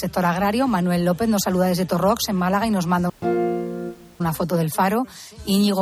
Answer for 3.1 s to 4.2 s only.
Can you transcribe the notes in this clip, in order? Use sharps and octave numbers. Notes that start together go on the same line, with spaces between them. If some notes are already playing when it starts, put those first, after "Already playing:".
F3 A#3 F4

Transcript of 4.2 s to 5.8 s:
una foto del faro. Íñigo